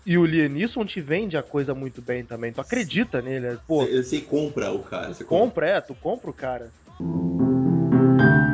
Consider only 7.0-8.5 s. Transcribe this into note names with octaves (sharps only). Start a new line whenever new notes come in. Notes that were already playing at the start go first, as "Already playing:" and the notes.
Already playing: F2 E3
F2
C3
E3
C3
D2 G6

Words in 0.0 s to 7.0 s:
E o Liam Neeson te vende a coisa muito bem também. Tu acredita nele, né? Pô, Você, você compra o cara. Você compra. compra, é, tu compra o cara.